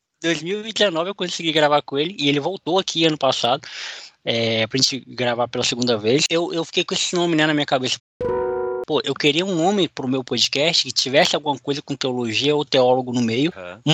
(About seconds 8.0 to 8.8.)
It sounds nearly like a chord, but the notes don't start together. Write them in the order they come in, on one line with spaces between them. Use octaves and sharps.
B4 A#4 F#4